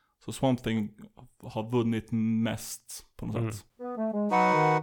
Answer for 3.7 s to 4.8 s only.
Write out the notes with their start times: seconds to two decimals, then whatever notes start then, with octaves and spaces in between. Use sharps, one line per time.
3.80 B3
3.97 A3
4.13 G#3
4.30 F#3 D#4 F#4 B4 F#5
4.53 D#3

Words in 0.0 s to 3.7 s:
Så Swamp Thing har vunnit mest på något Mm. sätt.